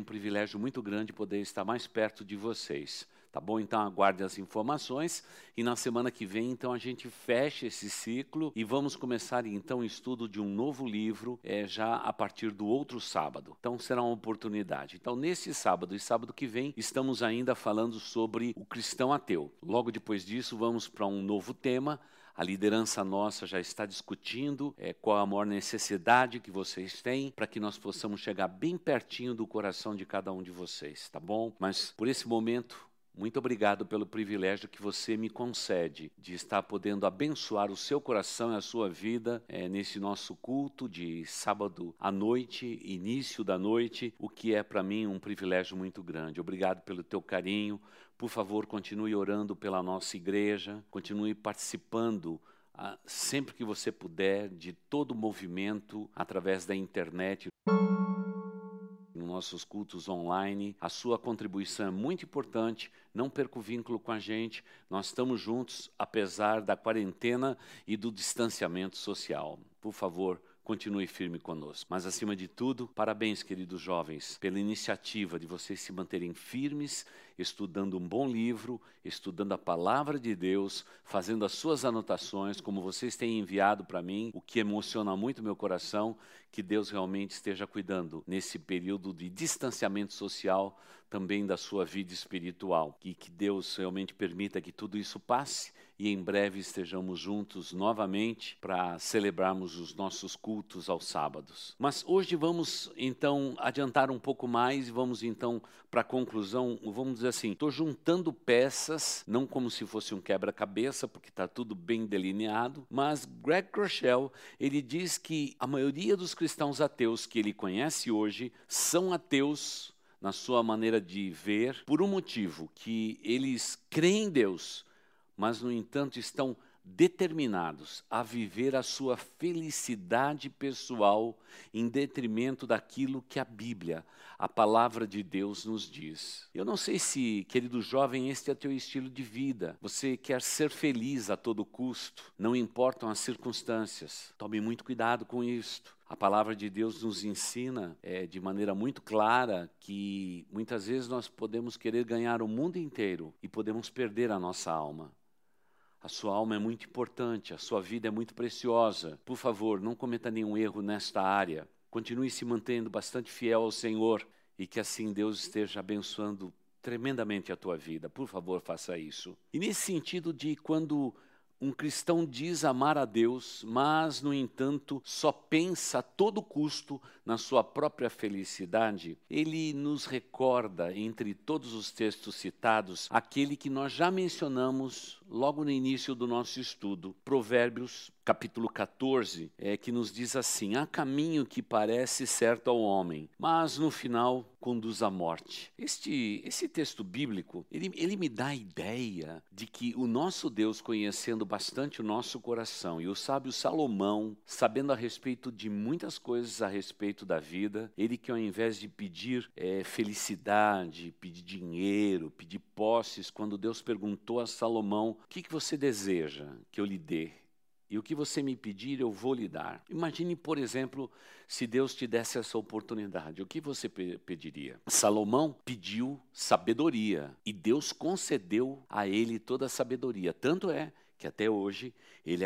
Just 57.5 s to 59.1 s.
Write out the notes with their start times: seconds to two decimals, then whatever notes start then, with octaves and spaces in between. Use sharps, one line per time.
57.67 F#3 G3 A4 A5 C#6 F6